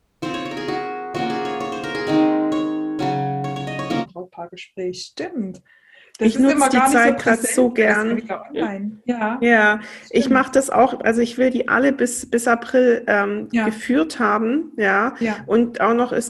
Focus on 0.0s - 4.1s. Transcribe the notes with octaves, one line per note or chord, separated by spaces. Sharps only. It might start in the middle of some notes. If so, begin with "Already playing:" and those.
F3 C4 C5
C#5
C#5
A#4
G#4
F#4
F3 A#3 C#4 F#4
G#4
C#5
C#5
C5
A#4
G#4
D#3 G#3 C4
C#5
C#3 F#3 C#4
C#5
C#5
D#5
C#5
F3 A#3 C#4 A#4